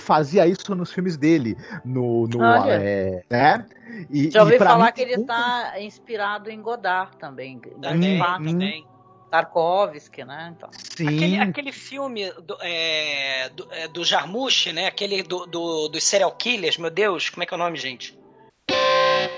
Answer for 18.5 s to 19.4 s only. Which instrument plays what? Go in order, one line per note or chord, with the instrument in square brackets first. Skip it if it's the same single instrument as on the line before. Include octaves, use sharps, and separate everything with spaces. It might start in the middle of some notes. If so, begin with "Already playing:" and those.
[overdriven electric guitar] F#4 D5 [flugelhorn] C5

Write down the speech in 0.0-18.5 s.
fazia isso nos filmes dele. No, no é, né? E, Já ouvi falar mim, que ele está inspirado em Godard também. Também, também. Tarkovsky, né? Então. Sim. Aquele, aquele filme do, é, do, é, do Jarmusch, né? Aquele do, do, dos serial killers, meu Deus, como é que é o nome, gente?